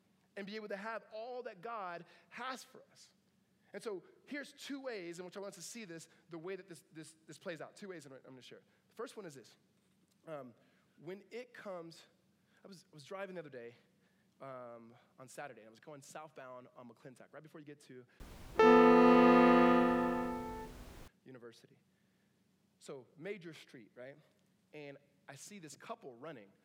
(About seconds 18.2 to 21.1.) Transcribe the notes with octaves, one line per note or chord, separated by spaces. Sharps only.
F3 B3 A4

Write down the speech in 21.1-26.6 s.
university. So, major street, right? And I see this couple running.